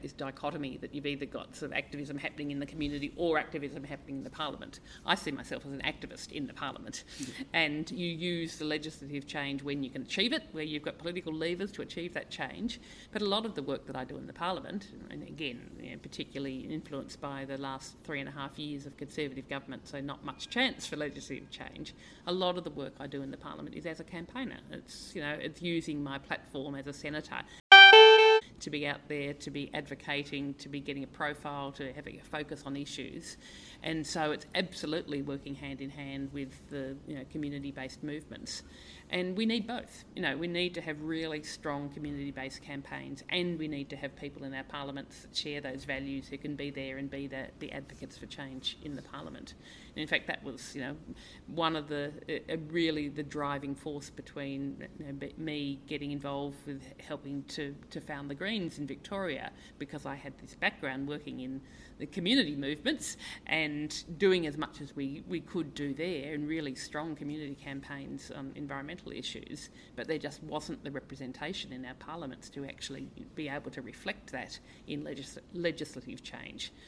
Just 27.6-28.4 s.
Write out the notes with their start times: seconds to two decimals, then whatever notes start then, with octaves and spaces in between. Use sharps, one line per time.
27.72 G5
27.93 A4
28.18 A4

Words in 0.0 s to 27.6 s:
this dichotomy that you've either got sort of activism happening in the community or activism happening in the parliament. I see myself as an activist in the parliament, and you use the legislative change when you can achieve it, where you've got political levers to achieve that change. But a lot of the work that I do in the parliament, and again, you know, particularly influenced by the last three and a half years of Conservative government, so not much chance for legislative change. A lot of the work I do in the Parliament is as a campaigner. It's you know it's using my platform as a senator